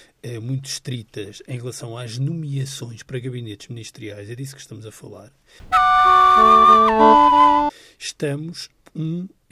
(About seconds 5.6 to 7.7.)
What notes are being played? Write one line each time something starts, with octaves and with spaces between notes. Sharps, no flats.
F#5 D6 E6
F#4
A3
A3
A5
D4 B5
D4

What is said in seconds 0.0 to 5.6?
uh, muito estritas em relação às nomeações para gabinetes ministeriais, é disso que estamos a falar,